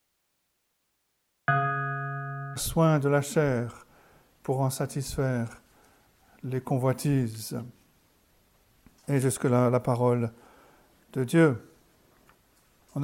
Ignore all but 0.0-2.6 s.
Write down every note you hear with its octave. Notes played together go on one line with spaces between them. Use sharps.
C#3 F5 D#6 F#6 G#6